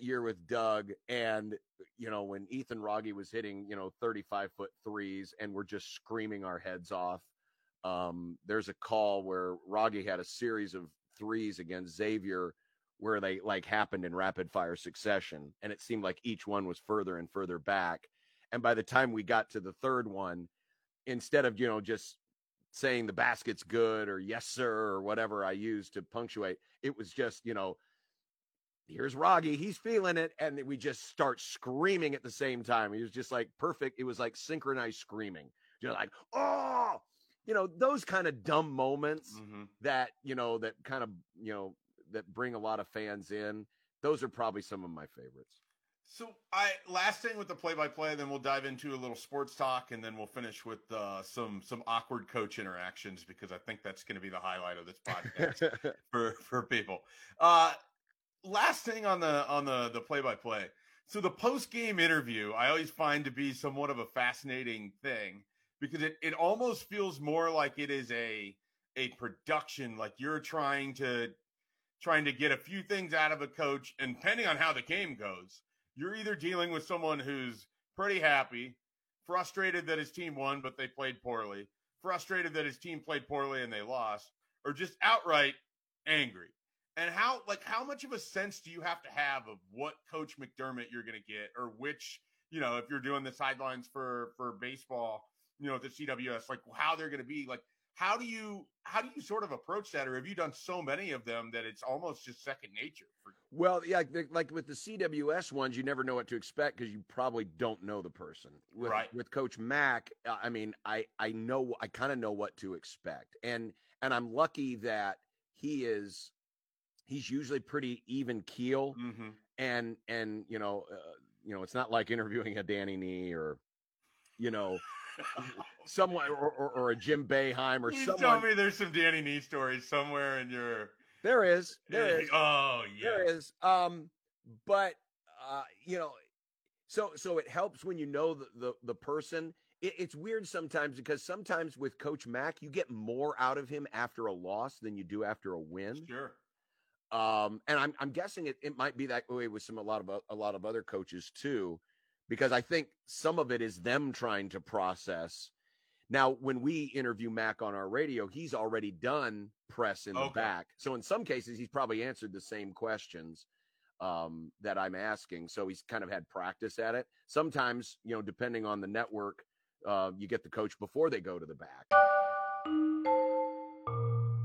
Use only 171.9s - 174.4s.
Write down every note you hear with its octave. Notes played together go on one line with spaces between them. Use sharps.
D5 G5 D6 F#6
D#4
C5 A5
A#2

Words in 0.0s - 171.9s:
year with doug and you know when ethan wragge was hitting you know 35 foot threes and we're just screaming our heads off. Um, there's a call where Wragge had a series of threes against Xavier where they like happened in rapid fire succession and it seemed like each one was further and further back. And by the time we got to the third one instead of you know just saying the basket's good or yes sir or whatever i used to punctuate it was just you know here's Wragge he's feeling it and we just start screaming at the same time. It was just like perfect. It was like synchronized screaming. Just like oh you know those kind of dumb moments mm-hmm. that you know that kind of you know that bring a lot of fans in those are probably some of my favorites. So i last thing with the play-by-play then we'll dive into a little sports talk and then we'll finish with uh, some some awkward coach interactions because i think that's going to be the highlight of this podcast for for people. Uh last thing on the on the the play-by-play. So the post-game interview i always find to be somewhat of a fascinating thing because it, it almost feels more like it is a a production like you're trying to trying to get a few things out of a coach and depending on how the game goes you're either dealing with someone who's pretty happy frustrated that his team won but they played poorly frustrated that his team played poorly and they lost or just outright angry and how like how much of a sense do you have to have of what coach mcdermott you're going to get or which you know if you're doing the sidelines for for baseball you know, the CWS, like how they're going to be. Like, how do you how do you sort of approach that, or have you done so many of them that it's almost just second nature? For- well, yeah, like with the CWS ones, you never know what to expect because you probably don't know the person. With, right. With Coach Mack, uh, I mean, I I know I kind of know what to expect, and and I'm lucky that he is he's usually pretty even keel, mm-hmm. and and you know uh, you know it's not like interviewing a Danny Nee or you know someone or, or, or, a Jim Boeheim or you someone. Tell me there's some Danny Nee stories somewhere in your. There is. There is. Oh yeah. There is. Um, but uh, you know, so so it helps when you know the the, the person. It, it's weird sometimes because sometimes with Coach Mack, you get more out of him after a loss than you do after a win. Sure. Um, and I'm I'm guessing it, it might be that way with some a lot of a lot of other coaches too because I think some of it is them trying to process. Now, when we interview Mac on our radio, he's already done press in okay. the back. So in some cases, he's probably answered the same questions um, that I'm asking. So he's kind of had practice at it. Sometimes, you know, depending on the network, uh, you get the coach before they go to the back.